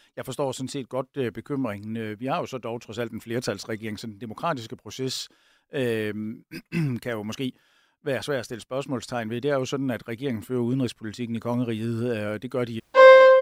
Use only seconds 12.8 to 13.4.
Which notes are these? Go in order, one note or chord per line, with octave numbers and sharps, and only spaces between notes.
C5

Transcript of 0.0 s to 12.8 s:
Jeg forstår sådan set godt øh, bekymringen. Øh, vi har jo så dog trods alt en flertalsregering, så den demokratiske proces øh, kan jo måske være svært at stille spørgsmålstegn ved. Det er jo sådan, at regeringen fører udenrigspolitikken i kongeriget, øh, og det gør de